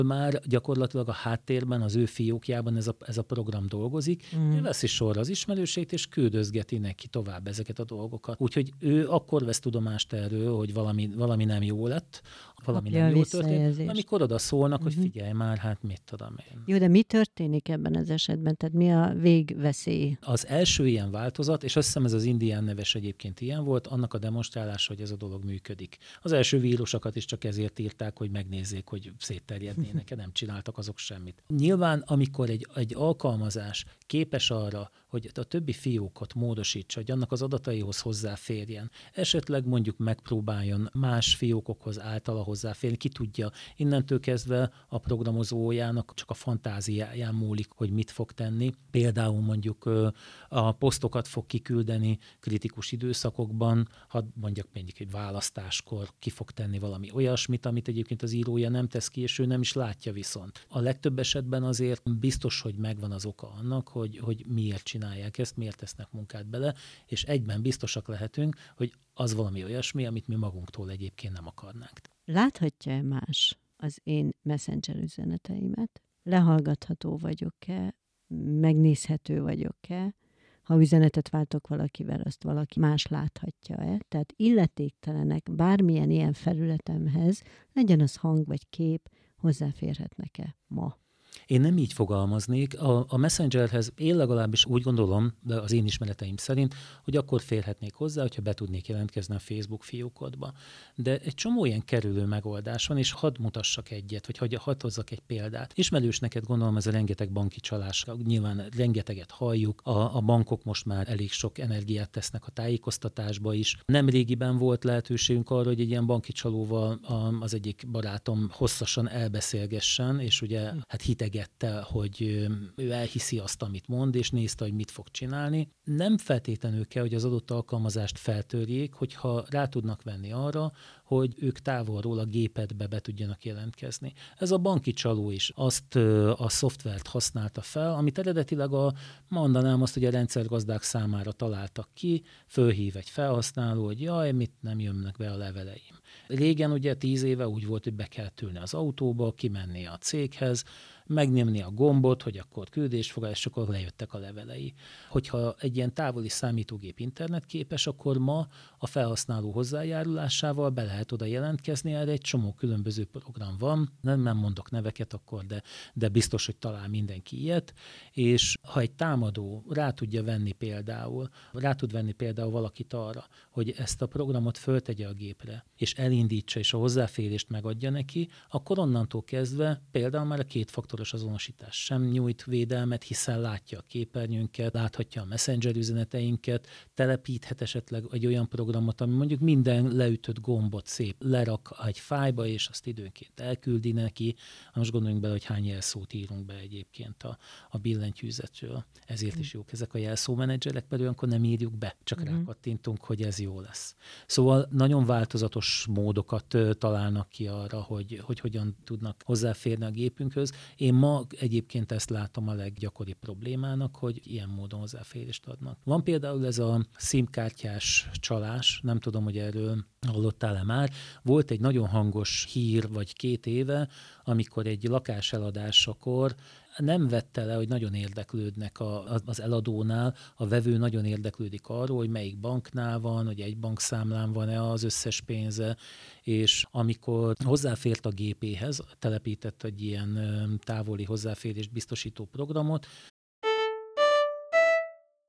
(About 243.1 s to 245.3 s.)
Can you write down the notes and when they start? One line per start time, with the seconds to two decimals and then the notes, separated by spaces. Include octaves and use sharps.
243.44 A4
243.98 D5
244.53 E5